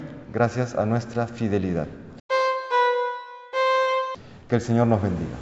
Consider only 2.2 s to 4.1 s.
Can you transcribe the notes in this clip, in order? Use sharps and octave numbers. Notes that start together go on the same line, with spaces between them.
C5
B4
C5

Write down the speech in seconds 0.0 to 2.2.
gracias a nuestra fidelidad.